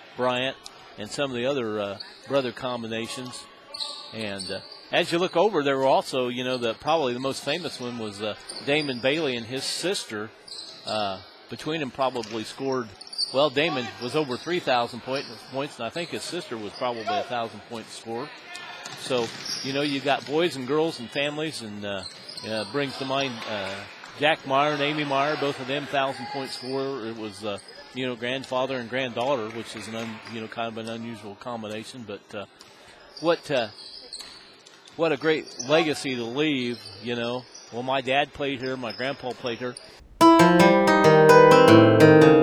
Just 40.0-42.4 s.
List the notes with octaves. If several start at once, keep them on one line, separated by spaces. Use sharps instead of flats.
E4
F3
G3
D#4
D#3
B4
C4
A2
D#3
C#3